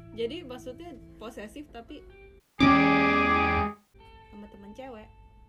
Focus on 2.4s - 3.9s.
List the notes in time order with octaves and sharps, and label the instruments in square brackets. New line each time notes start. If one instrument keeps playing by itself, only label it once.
[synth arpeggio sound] E2 D6 [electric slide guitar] G#3 G4 [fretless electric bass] C#4 [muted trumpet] G#4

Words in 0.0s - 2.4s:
Jadi maksudnya posesif tapi